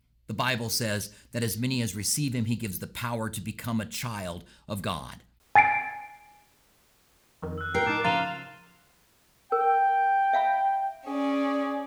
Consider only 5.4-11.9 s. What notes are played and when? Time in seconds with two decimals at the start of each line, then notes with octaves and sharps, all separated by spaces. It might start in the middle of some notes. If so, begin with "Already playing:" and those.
5.55 G#5 A6 C7 D7
7.42 F2 D#3
7.58 E6 F#6
7.75 A#4 G5 C7
7.87 A2 D#4 A5 D6 E7
8.04 C#3 F3 F5 A#5 C6 A6 D#7
9.52 A#4 G5
10.33 E5 F5 B5
11.07 C#4 G#4 D5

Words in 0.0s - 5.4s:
The Bible says that as many as receive him, he gives the power to become a child of God.